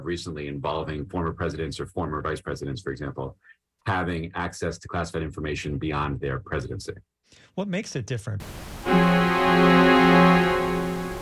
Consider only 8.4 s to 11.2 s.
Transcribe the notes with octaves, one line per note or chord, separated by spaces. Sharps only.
F3 C4 F#4 G#4 C#5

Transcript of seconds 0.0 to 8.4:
recently involving former presidents or former vice presidents, for example, having access to classified information beyond their presidency. What makes it different?